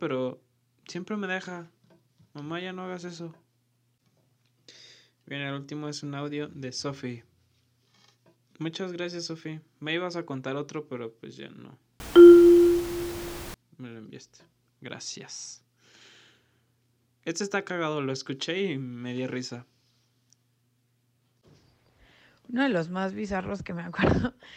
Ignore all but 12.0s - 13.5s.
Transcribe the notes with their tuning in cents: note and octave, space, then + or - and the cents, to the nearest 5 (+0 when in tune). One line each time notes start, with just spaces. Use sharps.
F4 -15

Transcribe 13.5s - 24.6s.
Me lo enviaste. Gracias. Este está cagado, lo escuché y me dio risa. Uno de los más bizarros que me acuerdo